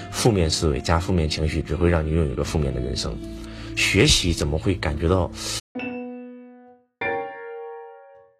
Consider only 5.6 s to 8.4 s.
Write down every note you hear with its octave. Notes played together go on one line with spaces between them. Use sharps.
B3 E7
A#4 C#5 G5 A6 C7 D7